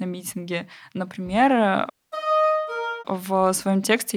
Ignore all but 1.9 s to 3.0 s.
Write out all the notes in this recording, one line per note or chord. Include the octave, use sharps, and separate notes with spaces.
D#5
A#4